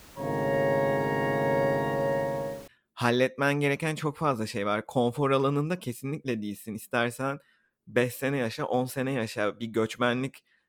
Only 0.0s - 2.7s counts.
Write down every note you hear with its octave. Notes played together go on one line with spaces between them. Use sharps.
G#1 A2 C#3 A#4 C#5 A#5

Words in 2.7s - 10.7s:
halletmen gereken çok fazla şey var. Konfor alanında kesinlikle değilsin. İstersen 5 sene yaşa, 10 sene yaşa bir göçmenlik